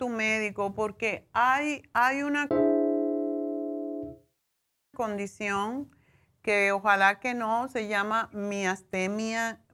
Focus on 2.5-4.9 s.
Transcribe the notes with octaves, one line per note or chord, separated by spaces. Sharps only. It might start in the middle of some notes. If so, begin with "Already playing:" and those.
D4 E4 G#4 C5 E5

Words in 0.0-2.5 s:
tu médico porque hay, hay una